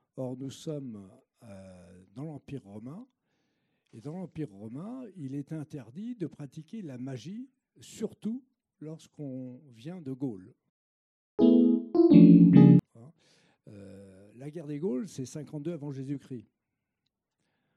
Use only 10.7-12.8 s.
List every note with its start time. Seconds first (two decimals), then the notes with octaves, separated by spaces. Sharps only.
11.39 A3 B3 E4 G#4
11.95 E4 F4
12.10 E3 F3 A3 C#4 D4
12.53 C#3 F3 G3 A#3 D4 G#4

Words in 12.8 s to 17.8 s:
Hein. Euh, la guerre des Gaules, c'est 52 avant Jésus-Christ.